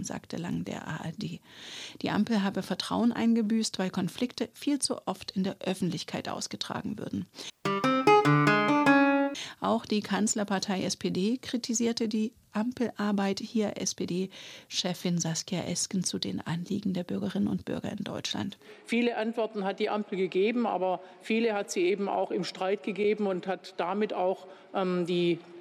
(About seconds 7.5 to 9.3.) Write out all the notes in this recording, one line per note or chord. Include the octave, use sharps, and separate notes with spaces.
G3
C4
G#4
D3
G#3
D4
C#4